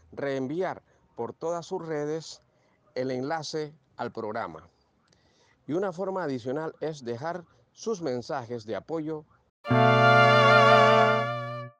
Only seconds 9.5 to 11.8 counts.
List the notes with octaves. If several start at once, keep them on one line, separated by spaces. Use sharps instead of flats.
B2 A3 D5 F5